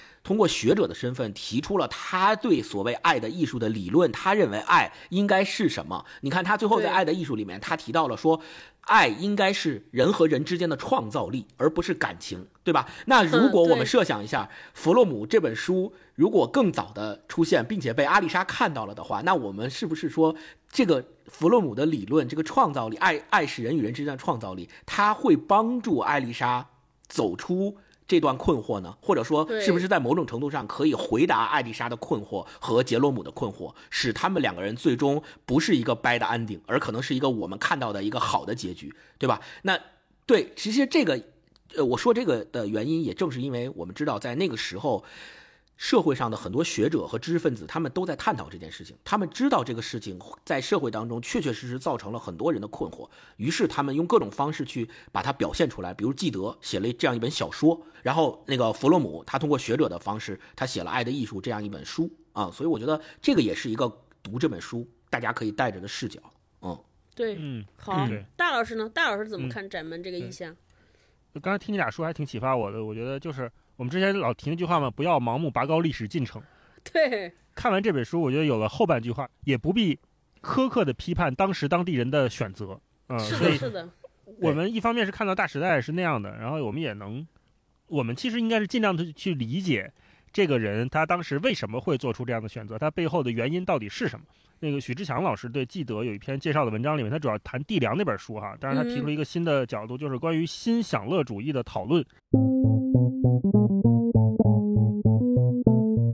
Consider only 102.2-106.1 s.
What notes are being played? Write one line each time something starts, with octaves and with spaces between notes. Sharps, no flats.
A2 C4
A2
B2
B2
G3
A#2 G#3
G3
A#2 A#3
A2 A3
A3
A2 G#3
A2
A2 A3
B3
B2
B2 A3
A#2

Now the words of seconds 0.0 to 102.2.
通过学者的身份提出了他对所谓爱的艺术的理论。他认为爱应该是什么？你看他最后在《爱的艺术》里面，他提到了说。爱应该是人和人之间的创造力，而不是感情，对吧？那如果我们设想一下，弗洛姆这本书如果更早的出现，并且被阿丽莎看到了的话，那我们是不是说，这个弗洛姆的理论，这个创造力，爱爱是人与人之间的创造力，它会帮助艾丽莎走出？这段困惑呢，或者说是不是在某种程度上可以回答艾丽莎的困惑和杰罗姆的困惑，使他们两个人最终不是一个 bad ending，而可能是一个我们看到的一个好的结局，对吧？那对，其实这个，呃，我说这个的原因，也正是因为我们知道在那个时候。社会上的很多学者和知识分子，他们都在探讨这件事情。他们知道这个事情在社会当中确确实实造成了很多人的困惑，于是他们用各种方式去把它表现出来。比如纪德写了这样一本小说，然后那个弗洛姆他通过学者的方式，他写了《爱的艺术》这样一本书啊。所以我觉得这个也是一个读这本书大家可以带着的视角。嗯，对，嗯，好，大老师呢？大老师怎么看窄门这个意象？刚才听你俩说还挺启发我的，我觉得就是。我们之前老提那句话嘛，不要盲目拔高历史进程。对，看完这本书，我觉得有了后半句话，也不必苛刻的批判当时当地人的选择。嗯，是的，是的。我们一方面是看到大时代是那样的，然后我们也能，我们其实应该是尽量的去理解这个人他当时为什么会做出这样的选择，他背后的原因到底是什么。那个许志强老师对纪德有一篇介绍的文章里面，他主要谈《地梁》那本书哈，但是他提出了一个新的角度，就是关于新享乐主义的讨论。